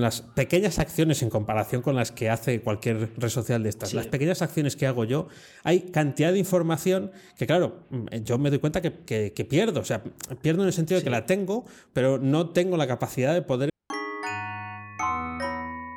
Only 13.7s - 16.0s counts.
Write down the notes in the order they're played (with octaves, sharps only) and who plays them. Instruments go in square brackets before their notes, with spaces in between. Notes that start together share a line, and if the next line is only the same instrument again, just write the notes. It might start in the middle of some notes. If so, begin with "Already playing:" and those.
[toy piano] D4 [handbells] D#4 G#4 [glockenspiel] C#6 B6
[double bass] G#2 [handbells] F#5 A#5 F#6 [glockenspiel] A6 D#7
[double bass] E2 B3 [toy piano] D#4 C6 [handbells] F#5 D#6 E6 [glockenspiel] C#7
[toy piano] E4 C#5 [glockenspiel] B5 A#6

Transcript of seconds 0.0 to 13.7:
las pequeñas acciones en comparación con las que hace cualquier red social de estas, las pequeñas acciones que hago yo, hay cantidad de información que, claro, yo me doy cuenta que, pierdo. O sea, pierdo en el sentido de que la tengo, pero no tengo la capacidad de poder